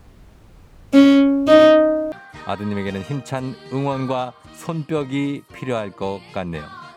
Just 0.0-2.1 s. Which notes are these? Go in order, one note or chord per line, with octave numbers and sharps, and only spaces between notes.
C#4
D#4